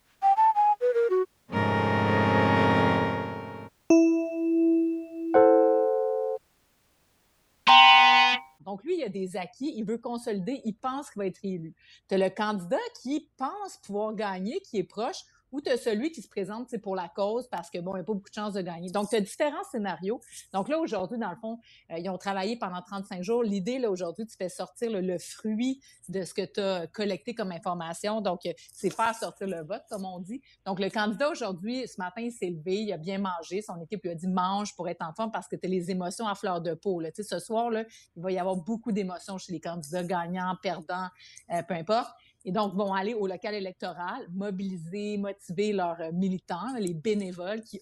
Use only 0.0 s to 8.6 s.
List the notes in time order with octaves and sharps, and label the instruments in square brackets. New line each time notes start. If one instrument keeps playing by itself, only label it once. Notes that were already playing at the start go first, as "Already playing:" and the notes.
[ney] G5
A5
G#5
B4
A#4
F#4
[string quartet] F2 G#2 C3 A3 C#4 A#4
[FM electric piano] E4
[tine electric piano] A4 C5 F#5
[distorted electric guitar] B3 [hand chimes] G5 A#5 C6